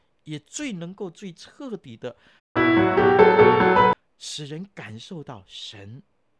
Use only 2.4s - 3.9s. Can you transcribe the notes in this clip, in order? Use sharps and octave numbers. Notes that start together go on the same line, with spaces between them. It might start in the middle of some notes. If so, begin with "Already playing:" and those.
B2 E4
F#3 F#4
B2 G4
F#3 A4
B2 A4
F#3
B4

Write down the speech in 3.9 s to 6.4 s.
使人感受到神，